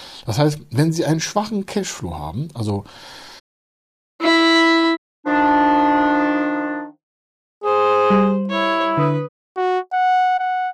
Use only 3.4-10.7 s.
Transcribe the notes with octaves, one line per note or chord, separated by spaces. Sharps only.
E4 B5
D#3 F3 D4
G#4 C5
G3
E4 C#5
D3 B4 D#6
F#4
F#5
F#5